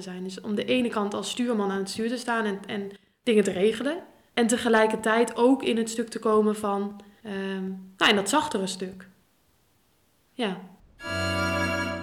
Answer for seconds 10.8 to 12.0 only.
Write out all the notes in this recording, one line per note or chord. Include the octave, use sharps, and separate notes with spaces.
F#2 B3 E4 D5 F6 G#6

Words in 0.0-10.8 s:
zijn. Dus om de ene kant als stuurman aan het stuur te staan en, en dingen te regelen. En tegelijkertijd ook in het stuk te komen van, um, nou in dat zachtere stuk. Ja,